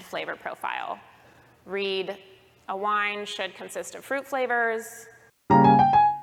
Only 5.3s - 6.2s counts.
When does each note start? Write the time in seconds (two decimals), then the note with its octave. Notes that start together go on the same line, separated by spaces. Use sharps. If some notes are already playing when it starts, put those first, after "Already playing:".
5.50 C#3 G3 A#3 A#5
5.64 G#5
5.79 G5
5.93 G#5